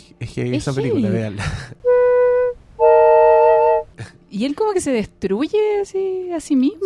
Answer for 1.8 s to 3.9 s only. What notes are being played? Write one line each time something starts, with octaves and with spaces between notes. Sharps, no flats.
B4
A#4 D#5 A5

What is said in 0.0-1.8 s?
es- que Es esa película, veanla.